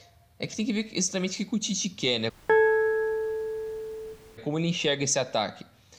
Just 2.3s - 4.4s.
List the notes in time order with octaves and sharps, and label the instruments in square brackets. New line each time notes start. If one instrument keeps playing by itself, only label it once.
[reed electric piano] A4 G#6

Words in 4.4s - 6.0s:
Como ele enxerga esse ataque.